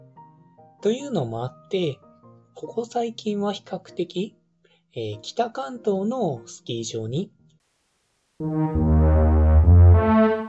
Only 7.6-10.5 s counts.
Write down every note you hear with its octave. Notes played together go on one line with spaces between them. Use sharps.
D#3
D#2
D#2
F2
A3